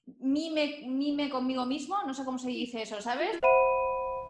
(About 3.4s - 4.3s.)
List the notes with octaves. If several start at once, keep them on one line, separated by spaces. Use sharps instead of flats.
C5 E5 F#5 B5 D#7